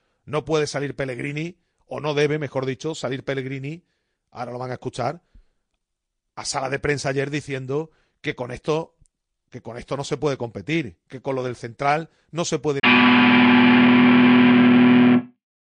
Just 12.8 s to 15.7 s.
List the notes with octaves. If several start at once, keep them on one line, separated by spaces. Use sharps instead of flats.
G#2 B2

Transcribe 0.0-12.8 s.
No puede salir Pellegrini, o no debe, mejor dicho, salir Pellegrini, ahora lo van a escuchar, a sala de prensa ayer diciendo que con esto, que con esto no se puede competir, que con lo del central no se puede